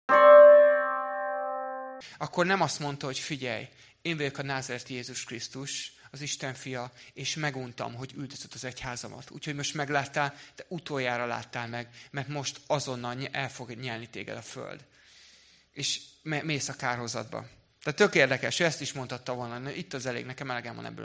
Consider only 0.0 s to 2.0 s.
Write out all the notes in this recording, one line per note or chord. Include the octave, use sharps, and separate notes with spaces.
C4 D5 C#6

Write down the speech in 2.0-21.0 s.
akkor nem azt mondta, hogy figyelj, én vagyok a názerti Jézus Krisztus, az Isten fia, és meguntam, hogy üldözött az egyházamat. Úgyhogy most megláttál, de utoljára láttál meg, mert most azonnal el fog nyelni téged a föld. És mész a kárhozatba. Tehát tök érdekes, ő ezt is mondhatta volna, itt az elég, nekem elegem van ebből,